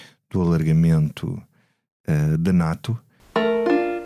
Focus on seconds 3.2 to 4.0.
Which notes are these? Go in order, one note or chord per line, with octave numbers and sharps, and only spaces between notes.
A3 A#4
D4 F4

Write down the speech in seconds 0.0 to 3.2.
do alargamento da NATO,